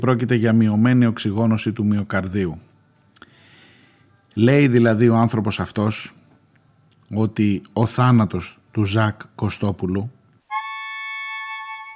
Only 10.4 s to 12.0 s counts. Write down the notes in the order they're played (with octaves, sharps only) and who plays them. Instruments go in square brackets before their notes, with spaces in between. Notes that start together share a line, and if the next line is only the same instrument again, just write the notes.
[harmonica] A5 C#6